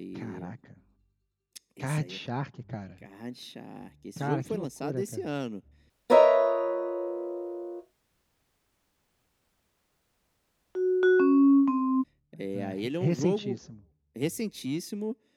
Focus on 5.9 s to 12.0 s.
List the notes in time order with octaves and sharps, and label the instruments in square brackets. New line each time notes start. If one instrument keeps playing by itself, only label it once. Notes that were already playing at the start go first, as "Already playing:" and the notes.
[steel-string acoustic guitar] F4 A#4 B4 C#5 D#5 E5
[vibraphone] F#4
F#4
C#4
C4